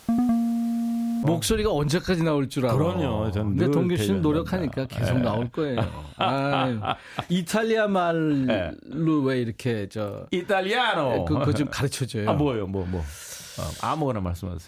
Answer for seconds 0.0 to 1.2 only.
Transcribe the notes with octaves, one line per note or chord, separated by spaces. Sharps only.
A#3
B3
A#3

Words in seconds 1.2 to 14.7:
목, 소리가 언제까지 나올 줄 알아. 그럼요. 전 근데 늘 동규 씨는. 노력하니까 계속 네. 나올 거예요. 아유. 이탈리아 말로 네. 왜 이렇게 저 이탈리아노. 그거 좀 가르쳐 줘요. 아 뭐예요, 뭐 뭐. 어, 아무거나 말씀하세요.